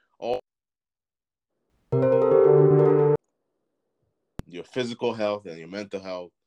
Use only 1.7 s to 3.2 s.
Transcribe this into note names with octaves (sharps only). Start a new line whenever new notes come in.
C3 A#4
C5
A#4
A4
D3 G4
F#4
G4
D3
A#4
A4
A#4
A4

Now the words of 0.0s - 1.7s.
All